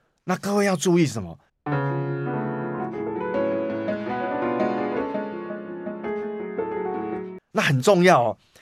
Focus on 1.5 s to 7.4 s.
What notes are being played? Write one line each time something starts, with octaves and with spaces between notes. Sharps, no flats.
D3
C#3 B3
F3
F3
B3 D4
A3
F3 B3
F3
F4
A2 F#4
G#4
A2
A4
F#3 B4
A2 C#4
A2
A2
G#3
B2 B3
B2 C#4
D4
B2 F4
G#3 F#4
D4 G#4
B4
C#4 A4
G#3
F3
G#3
F3
G#3
A3 G#4
A3
F#3
A2 A4
G#4
F#3
F#4
A2 G#4
F#3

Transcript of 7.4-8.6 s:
那很重要哦。